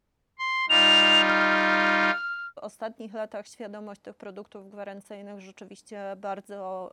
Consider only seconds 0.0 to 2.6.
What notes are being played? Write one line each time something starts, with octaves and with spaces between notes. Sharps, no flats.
C6
G3 D#4 F4 F7
F6
F6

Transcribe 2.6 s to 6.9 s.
ostatnich latach świadomość tych produktów gwarancyjnych rzeczywiście bardzo